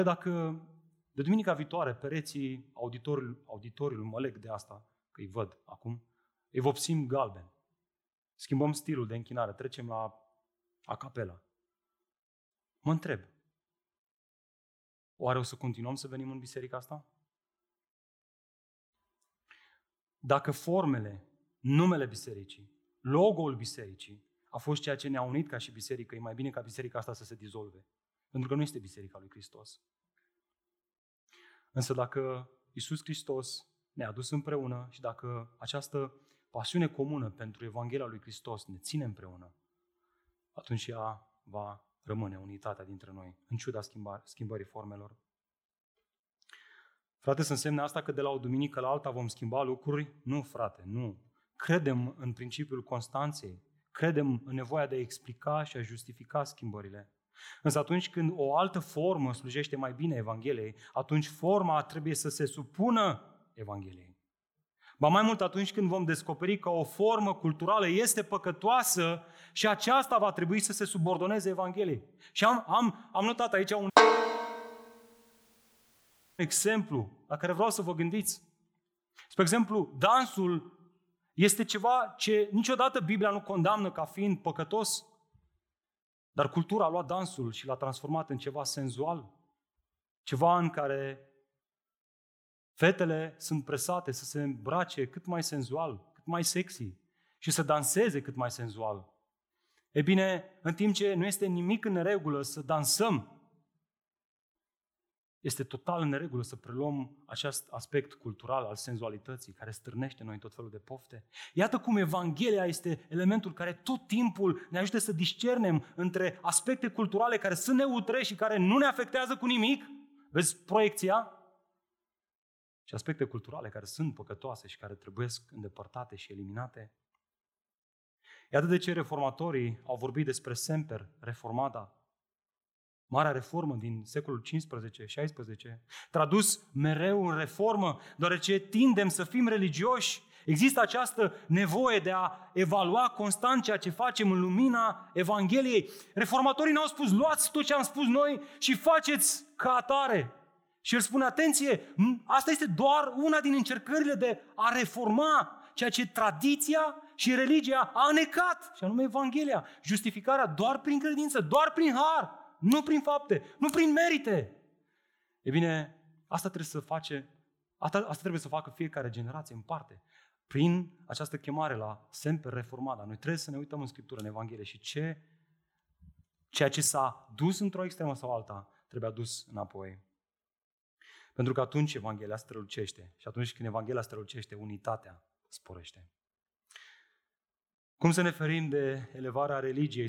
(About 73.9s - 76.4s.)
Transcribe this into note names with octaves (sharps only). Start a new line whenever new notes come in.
A3 A#3 D#4